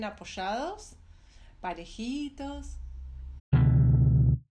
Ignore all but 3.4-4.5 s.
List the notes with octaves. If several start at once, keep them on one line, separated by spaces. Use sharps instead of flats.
C#2 B2 D3 E3